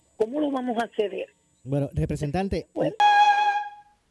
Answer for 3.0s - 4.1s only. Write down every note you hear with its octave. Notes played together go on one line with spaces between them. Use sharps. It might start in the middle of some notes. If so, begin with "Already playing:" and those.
Already playing: G#5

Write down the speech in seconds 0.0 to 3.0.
¿Cómo lo vamos a ceder? Bueno, representante,